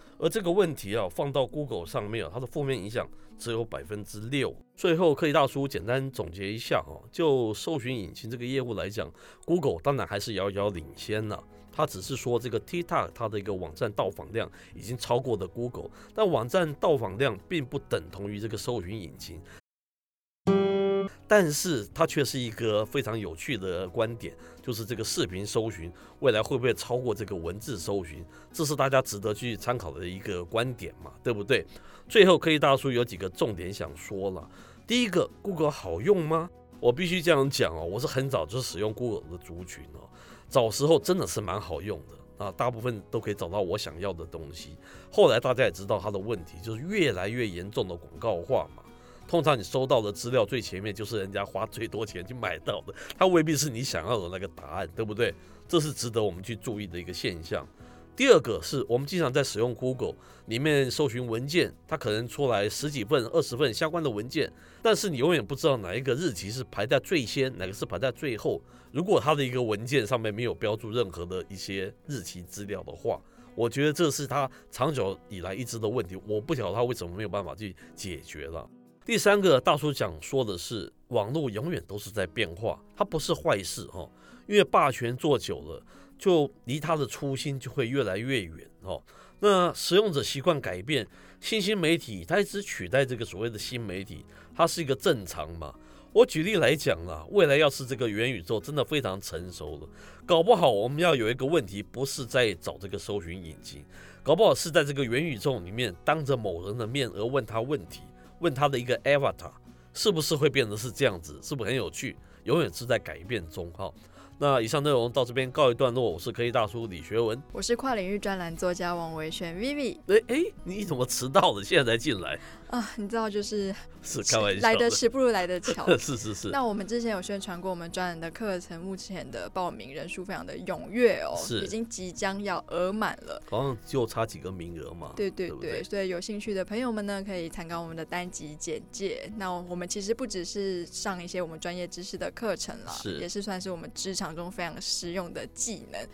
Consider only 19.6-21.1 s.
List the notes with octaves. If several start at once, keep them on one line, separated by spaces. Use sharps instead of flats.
G3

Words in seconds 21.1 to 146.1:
但是它却是一个非常有趣的观点，就是这个视频搜寻未来会不会超过这个文字搜寻？这是大家值得去参考的一个观点嘛，对不对？最后，科技大叔有几个重点想说了。第一个，Google 好用吗？我必须这样讲哦，我是很早就使用 Google 的族群哦，早时候真的是蛮好用的啊，大部分都可以找到我想要的东西。后来大家也知道它的问题，就是越来越严重的广告化嘛。通常你收到的资料最前面就是人家花最多钱去买到的，它未必是你想要的那个答案，对不对？这是值得我们去注意的一个现象。第二个是我们经常在使用 Google 里面搜寻文件，它可能出来十几份、二十份相关的文件，但是你永远不知道哪一个日期是排在最先，哪个是排在最后。如果它的一个文件上面没有标注任何的一些日期资料的话，我觉得这是它长久以来一直的问题。我不晓得它为什么没有办法去解决了。第三个大叔讲说的是，网络永远都是在变化，它不是坏事哈，因为霸权做久了，就离它的初心就会越来越远哦。那使用者习惯改变，新兴媒体它一直取代这个所谓的新媒体，它是一个正常嘛。我举例来讲啦，未来要是这个元宇宙真的非常成熟了，搞不好我们要有一个问题，不是在找这个搜寻引擎，搞不好是在这个元宇宙里面当着某人的面而问他问题。问他的一个 avatar 是不是会变得是这样子？是不是很有趣？永远是在改变中哈。那以上内容到这边告一段落，我是科技大叔李学文，我是跨领域专栏作家王维轩 Vivi。哎哎，你怎么迟到了？现在才进来？啊，你知道就是是开玩笑，来得迟不如来得巧。是是是。那我们之前有宣传过我们专栏的课程，目前的报名人数非常的踊跃哦，是已经即将要额满了，好像就差几个名额嘛。对对对，对对，所以有兴趣的朋友们呢，可以参考我们的单集简介。那我们其实不只是上一些我们专业知识的课程了，是也是算是我们职场中非常实用的技能。